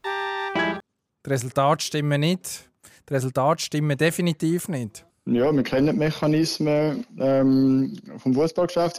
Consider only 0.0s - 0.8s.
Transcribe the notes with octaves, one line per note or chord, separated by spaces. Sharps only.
G4 A5 A#5
F2 G3 G#3 E4 G#6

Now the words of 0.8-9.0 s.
Die Resultate stimmen nicht. Die Resultate stimmen definitiv nicht. Ja, wir kennen die Mechanismen ähm, vom Fußballgeschäft.